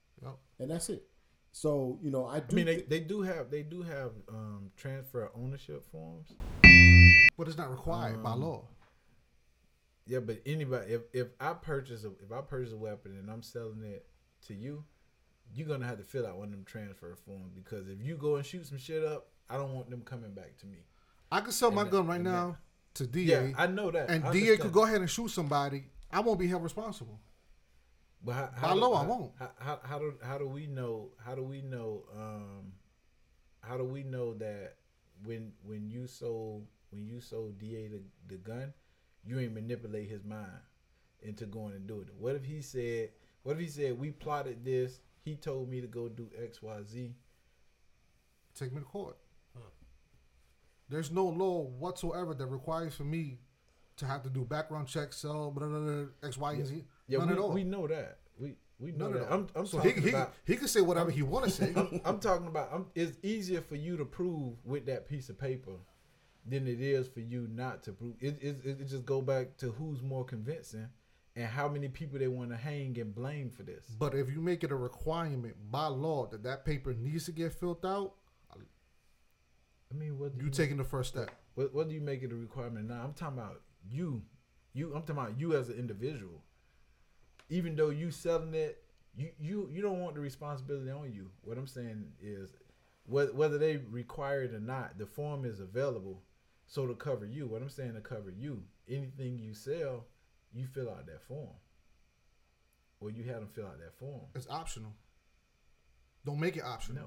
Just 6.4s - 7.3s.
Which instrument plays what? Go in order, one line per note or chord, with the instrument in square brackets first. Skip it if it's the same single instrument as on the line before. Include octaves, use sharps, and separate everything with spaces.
[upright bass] F2 [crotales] B6 D7 E7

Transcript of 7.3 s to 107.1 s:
But it's not required by Um, law. Yeah, but anybody, if if I purchase a if I purchase a weapon and I'm selling it to you, you're gonna have to fill out one of them transfer forms because if you go and shoot some shit up, I don't want them coming back to me. I could sell my and gun right and now to DA, Yeah, I know that. and I DA understand. could go ahead and shoot somebody. I won't be held responsible. But how, By do- law, I won't. How, how, how do how do we know? How do we know? Um, how do we know that when when you sold when you sold Da the, the gun, you ain't manipulate his mind into going and doing it? What if he said? What if he said we plotted this? He told me to go do X Y Z. Take me to court. There's no law whatsoever that requires for me to have to do background checks, sell blah, blah, blah, X, Y, and Z. Yeah, None we, at all. we know that. We we know None at that. I'm I'm so he, talking he, about. he can say whatever he want to say. I'm, I'm talking about. I'm, it's easier for you to prove with that piece of paper than it is for you not to prove. It it, it just go back to who's more convincing and how many people they want to hang and blame for this. But if you make it a requirement by law that that paper needs to get filled out, I mean, what do you taking the first step. What, what do you make it a requirement now? I'm talking about you. You. I'm talking about you as an individual. Even though you selling it, you you you don't want the responsibility on you. What I'm saying is, whether whether they require it or not, the form is available, so to cover you. What I'm saying to cover you, anything you sell, you fill out that form, or you have them fill out that form. It's optional. Don't make it optional.